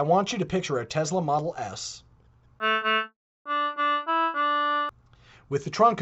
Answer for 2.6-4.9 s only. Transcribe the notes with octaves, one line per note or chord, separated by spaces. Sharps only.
A3
A3
D4
D4
E4
D4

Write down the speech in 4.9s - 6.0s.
with the trunk